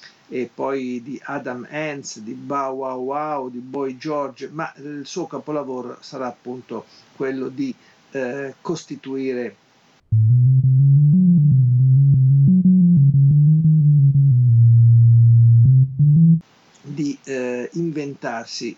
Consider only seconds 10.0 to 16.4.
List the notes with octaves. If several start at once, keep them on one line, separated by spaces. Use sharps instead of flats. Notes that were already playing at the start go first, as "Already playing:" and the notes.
A2
B2
C3
C3
C#3
D3
F#3
F3
D3
C3
B2
C3
C#3
C3
C#3
F#3
F#3
F3
C#3
C#3
D3
D#3
D#3
D3
C#3
C#3
B2
A#2
C3
D3
E3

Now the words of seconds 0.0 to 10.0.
e poi di Adam Ants, di Bow Wow Wow, di Boy George, ma il suo capolavoro sarà appunto quello di eh, costituire,